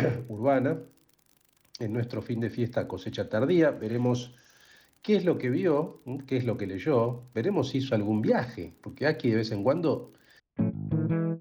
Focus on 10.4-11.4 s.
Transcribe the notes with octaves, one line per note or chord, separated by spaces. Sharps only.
A2 F3 A3 C#4
G#1
A2 D#3 E3
E3 G#3